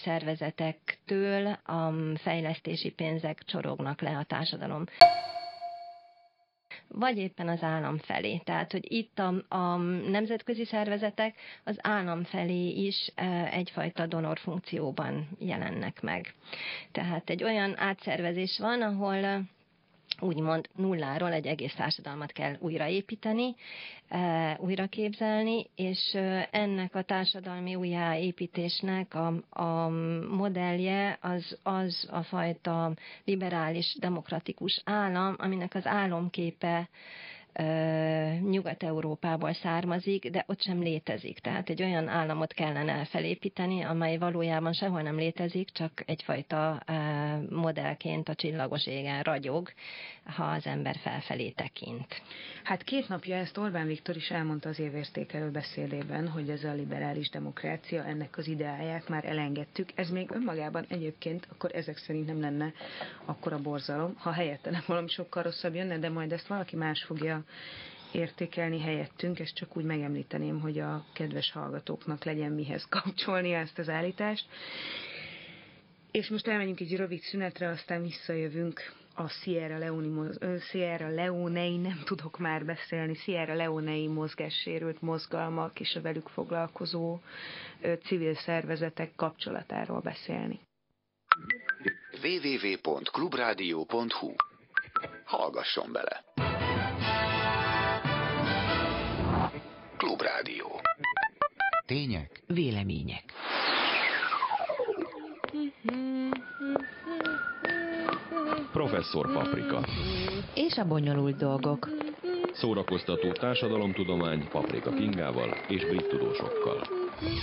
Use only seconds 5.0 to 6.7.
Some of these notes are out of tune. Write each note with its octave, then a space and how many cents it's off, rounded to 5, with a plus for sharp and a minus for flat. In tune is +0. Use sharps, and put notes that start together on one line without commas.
F5 -5